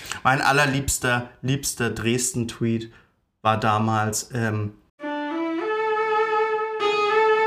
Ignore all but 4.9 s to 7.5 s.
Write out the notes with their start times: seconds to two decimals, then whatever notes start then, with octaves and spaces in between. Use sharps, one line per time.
5.01 D4
5.31 E4
5.61 A4
6.80 G#4
7.10 A4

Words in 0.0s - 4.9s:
mein allerliebster, liebster Dresden-Tweet war damals, ähm,